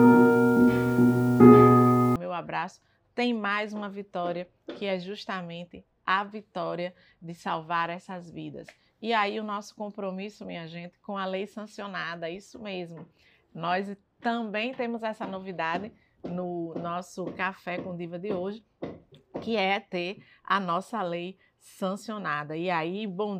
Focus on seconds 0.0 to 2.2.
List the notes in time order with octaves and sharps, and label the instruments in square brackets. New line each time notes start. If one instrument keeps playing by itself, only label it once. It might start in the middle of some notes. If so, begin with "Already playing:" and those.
Already playing: [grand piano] B2 A#4
B2
B2
B2
B2 G#4